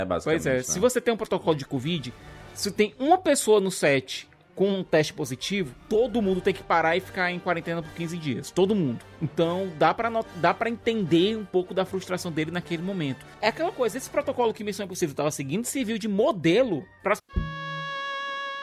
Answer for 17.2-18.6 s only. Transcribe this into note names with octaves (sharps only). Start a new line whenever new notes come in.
D#3 C#5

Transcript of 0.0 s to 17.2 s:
Basicamente. Pois é, né? se você tem um protocolo de Covid, se tem uma pessoa no set com um teste positivo, todo mundo tem que parar e ficar em quarentena por 15 dias. Todo mundo. Então dá pra, dá pra entender um pouco da frustração dele naquele momento. É aquela coisa, esse protocolo que Missão Impossível estava seguindo serviu de modelo para as